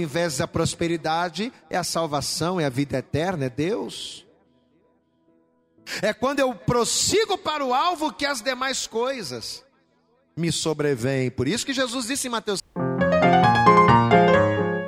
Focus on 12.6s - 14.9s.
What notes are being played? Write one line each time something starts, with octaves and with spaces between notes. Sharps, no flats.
C3 F3
F2 C#5
D#5
C3 F3 F5
F#5
A#2 G#5
G#5
F3 G#3 C6
C6
A#2 A#5
F3 G#3 F5
C5
G#2 C#5
F3 G#3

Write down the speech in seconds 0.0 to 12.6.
invés da prosperidade, é a salvação, é a vida eterna, é Deus. É quando eu prossigo para o alvo que as demais coisas me sobrevêm. Por isso que Jesus disse em Mateus